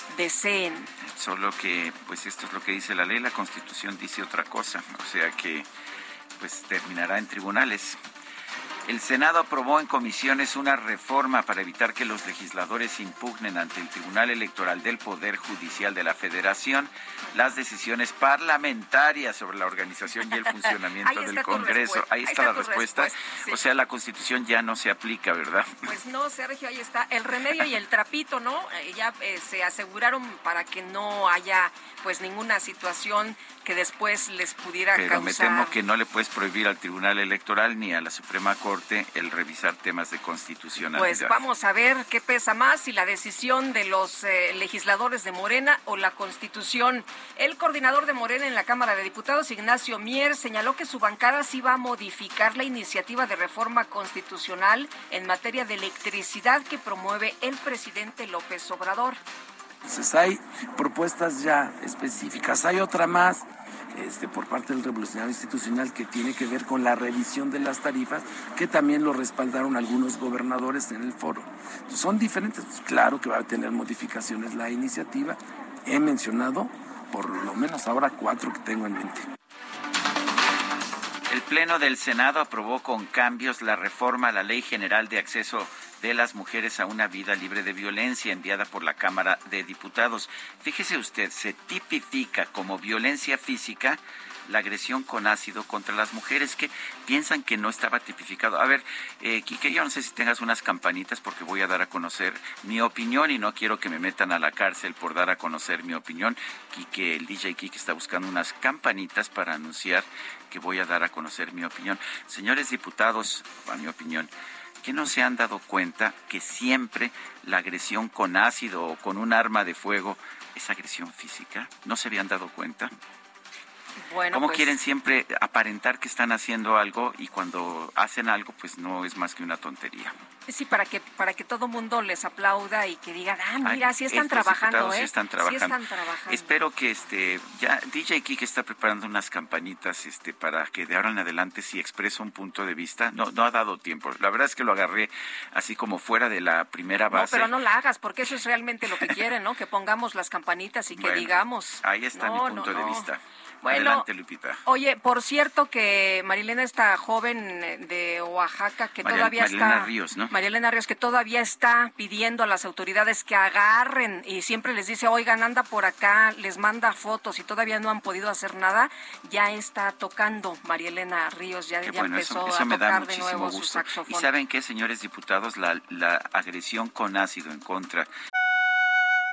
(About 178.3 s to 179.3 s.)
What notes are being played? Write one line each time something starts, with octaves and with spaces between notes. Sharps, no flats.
F#5